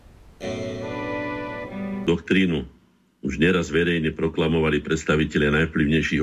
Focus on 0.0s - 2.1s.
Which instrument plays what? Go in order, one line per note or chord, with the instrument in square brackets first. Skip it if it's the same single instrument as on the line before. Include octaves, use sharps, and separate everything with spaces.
[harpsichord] B1 F#2 A2
[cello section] D4 B4
G3 B3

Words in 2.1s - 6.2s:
doktrínu už neraz verejne proklamovali predstavitelia najvplyvnejších